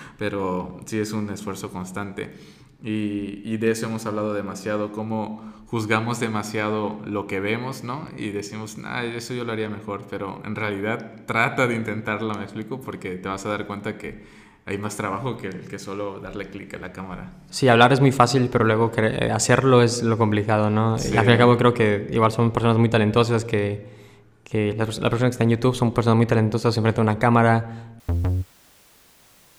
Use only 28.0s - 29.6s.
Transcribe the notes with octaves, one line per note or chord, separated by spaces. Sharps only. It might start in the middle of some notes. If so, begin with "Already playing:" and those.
F2
F#2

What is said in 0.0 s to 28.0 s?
Pero sí es un esfuerzo constante. Y, y, de eso hemos hablado demasiado, cómo juzgamos demasiado lo que vemos, ¿no? Y decimos, ah, eso yo lo haría mejor, pero en realidad trata de intentarlo, me explico, porque te vas a dar cuenta que hay más trabajo que, que solo darle clic a la cámara. Sí, hablar es muy fácil, pero luego hacerlo es lo complicado, ¿no? Y al fin y al cabo creo que igual son personas muy talentosas que, que las, personas que están en YouTube son personas muy talentosas frente a una cámara,